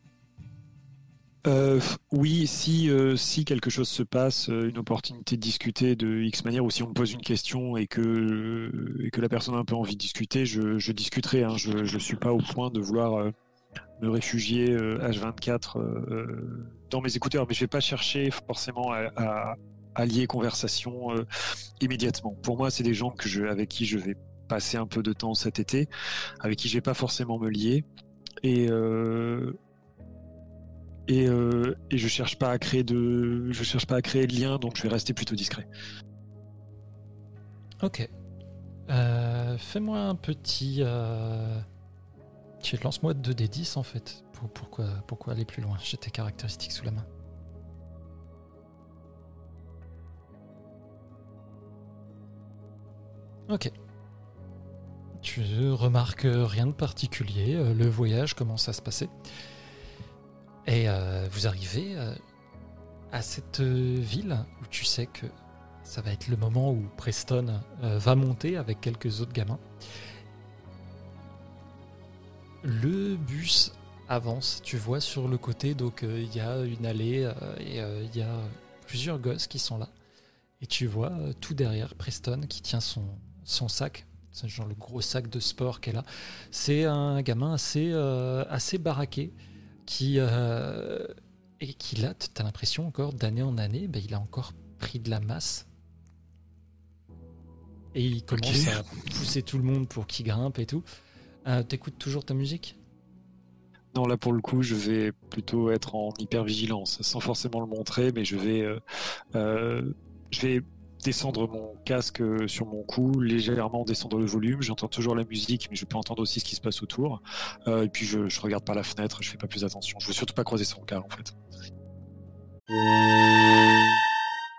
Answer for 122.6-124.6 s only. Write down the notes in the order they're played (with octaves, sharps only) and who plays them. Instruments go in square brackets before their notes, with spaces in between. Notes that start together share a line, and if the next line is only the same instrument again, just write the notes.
[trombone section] A2 [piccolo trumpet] A5 [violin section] A#5 G6 A#6